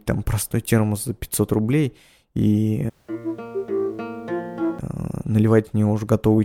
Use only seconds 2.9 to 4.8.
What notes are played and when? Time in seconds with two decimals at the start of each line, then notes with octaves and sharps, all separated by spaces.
3.08 A#2 E4
3.23 E4
3.38 A#3
3.54 G4
3.68 A2 G4
3.99 A#3
4.28 F3 F4
4.58 C#4 E4